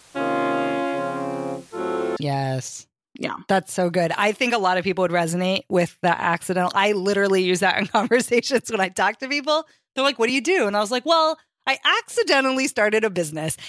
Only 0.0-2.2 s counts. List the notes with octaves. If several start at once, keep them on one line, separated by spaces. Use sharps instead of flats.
C3 D#3 A#3 C#4 F4
C#3 F3 C4
A2 F#3 A3 C4 F4 A4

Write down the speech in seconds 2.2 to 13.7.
Yes. Yeah. That's so good. I think a lot of people would resonate with that accidental. I literally use that in conversations when I talk to people. They're like, what do you do? And I was like, well, I accidentally started a business.